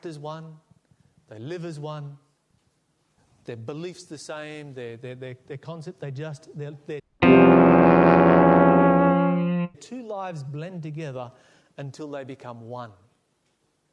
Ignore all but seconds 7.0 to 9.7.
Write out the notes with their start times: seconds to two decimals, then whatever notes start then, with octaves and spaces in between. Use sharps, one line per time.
7.23 E2 C3 F3 G3 C#4